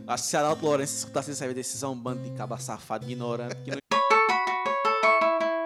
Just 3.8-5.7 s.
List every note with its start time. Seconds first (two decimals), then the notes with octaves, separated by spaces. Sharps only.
3.91 C#5 B5
4.10 A4 C#6
4.29 F#4 B5
4.47 F#4
4.66 C#5
4.85 A4
5.03 E4 C#6
5.21 E4
5.40 E4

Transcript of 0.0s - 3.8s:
Acho que se Lourenço escutasse essa decisão, um bando de caba safado, ignorante, que não